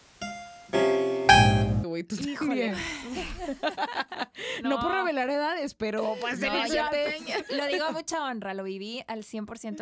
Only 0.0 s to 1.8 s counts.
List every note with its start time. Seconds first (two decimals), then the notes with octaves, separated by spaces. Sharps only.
0.22 F5
0.73 C3 F3 C#4
1.29 A#1 G#2 G5 G#5 G6